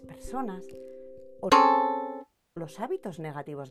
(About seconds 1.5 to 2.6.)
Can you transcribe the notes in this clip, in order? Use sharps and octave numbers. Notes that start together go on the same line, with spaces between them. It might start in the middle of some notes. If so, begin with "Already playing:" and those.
C4 C#4 G#4 A4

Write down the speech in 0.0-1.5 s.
personas o